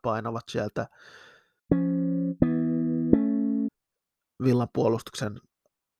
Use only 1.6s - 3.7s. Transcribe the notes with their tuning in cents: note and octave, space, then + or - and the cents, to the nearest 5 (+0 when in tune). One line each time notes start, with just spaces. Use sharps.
F3 +0 C#4 +0
E3 -20 B3 +0
A3 +0 C#4 +0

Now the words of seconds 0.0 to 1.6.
painavat sieltä